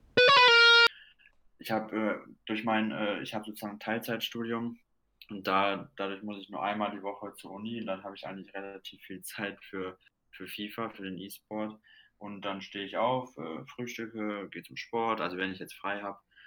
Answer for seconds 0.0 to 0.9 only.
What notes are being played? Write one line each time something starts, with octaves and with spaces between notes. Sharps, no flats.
B4
C#5
B4
A#4